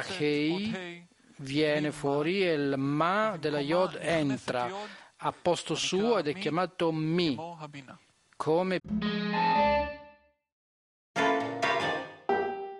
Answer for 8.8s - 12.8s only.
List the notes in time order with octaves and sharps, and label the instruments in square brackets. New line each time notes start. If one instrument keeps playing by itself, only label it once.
[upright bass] F3 A3
[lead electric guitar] G#3
[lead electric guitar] C4 G#4 [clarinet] A5
[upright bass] C#2 C#3 [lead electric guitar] D4
[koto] A#3 C#4 E4 F4 A4 B4
A#2
F4 G4 A#4 B4 C#5 F5
D#3 F3 D5 G#5
[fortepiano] G4